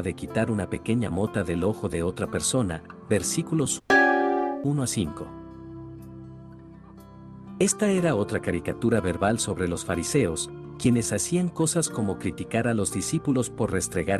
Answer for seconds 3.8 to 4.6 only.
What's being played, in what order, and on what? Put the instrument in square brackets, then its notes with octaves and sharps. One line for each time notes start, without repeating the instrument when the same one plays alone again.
[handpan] C#4 D5 [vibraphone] F4 F#5 [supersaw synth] G4 [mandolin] G#5